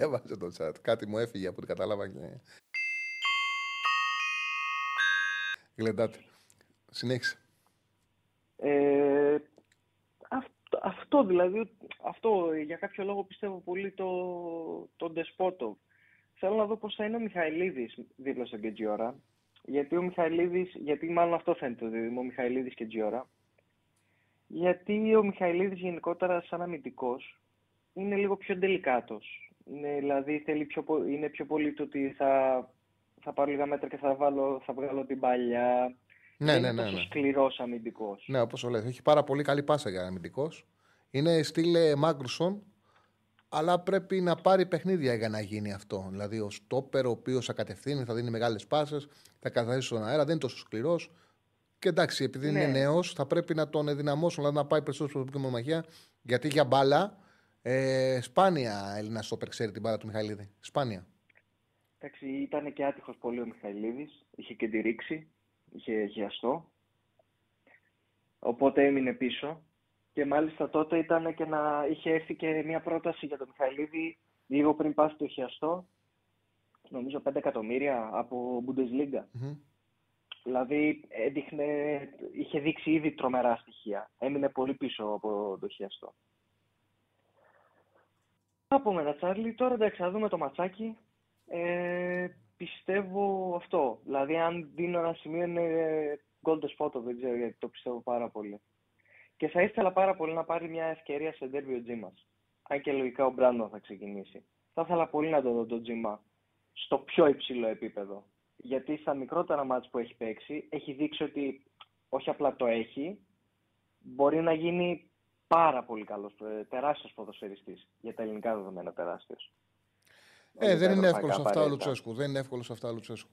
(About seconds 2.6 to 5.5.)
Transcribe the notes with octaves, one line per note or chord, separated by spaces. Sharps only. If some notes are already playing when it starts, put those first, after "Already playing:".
C7 E7
C#6 C7 E7 F7 G7
C#6 D#6 A#6 E7 F7
D#7
C#6 G6 G#6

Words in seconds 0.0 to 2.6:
Το διαβάζω το chat. Κάτι μου έφυγε από ό,τι κατάλαβα και